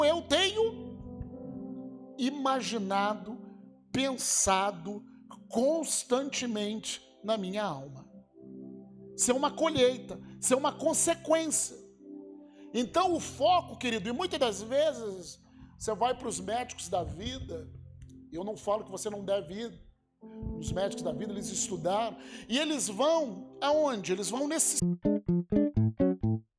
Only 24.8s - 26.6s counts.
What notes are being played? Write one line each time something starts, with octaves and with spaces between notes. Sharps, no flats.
F3
G#3 D4
F3
G#3 D4
A2
F#3 C#4
A2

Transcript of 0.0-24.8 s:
eu tenho imaginado, pensado constantemente na minha alma. Isso é uma colheita, isso é uma consequência. Então o foco, querido, e muitas das vezes você vai para os médicos da vida, eu não falo que você não deve ir, os médicos da vida, eles estudaram, e eles vão aonde? Eles vão nesses